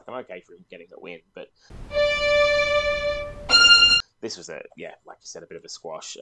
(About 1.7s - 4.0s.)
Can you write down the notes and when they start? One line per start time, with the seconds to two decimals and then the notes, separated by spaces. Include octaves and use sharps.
1.94 D5
3.53 F6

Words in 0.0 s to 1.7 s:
Like I'm okay for him getting a win, but